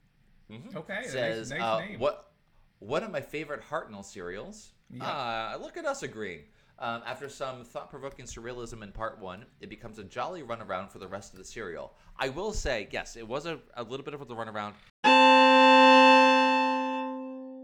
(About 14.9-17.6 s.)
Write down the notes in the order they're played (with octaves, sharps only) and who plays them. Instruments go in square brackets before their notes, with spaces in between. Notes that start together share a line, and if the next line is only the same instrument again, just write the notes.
[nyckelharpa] C4 A5